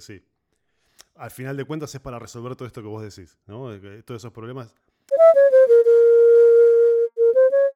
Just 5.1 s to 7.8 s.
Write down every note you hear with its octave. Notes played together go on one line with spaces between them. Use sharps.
C#5
E5
C#5
C5
A#4
A#4
A#4
C5
C#5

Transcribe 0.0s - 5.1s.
sí. Al final de cuentas es para resolver todo esto que vos decís, ¿no? Todos esos problemas.